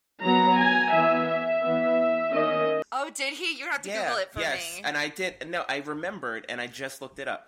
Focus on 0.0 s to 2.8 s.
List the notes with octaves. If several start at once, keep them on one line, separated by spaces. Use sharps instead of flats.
F#3 B3 A#5
G#5
E3 B3 E5
E5
E3 B3
D#3 A#3 C#4 D#5